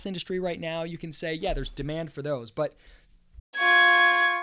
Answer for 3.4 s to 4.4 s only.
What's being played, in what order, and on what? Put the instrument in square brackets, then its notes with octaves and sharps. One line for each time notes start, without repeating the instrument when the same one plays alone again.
[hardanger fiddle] F4 C#6 [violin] G#6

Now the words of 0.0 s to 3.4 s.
industry right now, you can say, yeah, there's demand for those, but